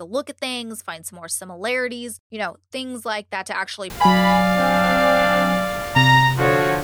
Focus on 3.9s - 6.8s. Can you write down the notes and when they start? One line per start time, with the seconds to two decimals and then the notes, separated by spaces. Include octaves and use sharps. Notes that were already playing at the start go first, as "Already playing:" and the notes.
4.01 F#3 D5 F5 G#5 B5
4.57 C4 D4
5.96 C3 A#5
6.38 D3 F3 F#4 C#5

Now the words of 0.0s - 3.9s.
a look at things, find some more similarities, you know, things like that to actually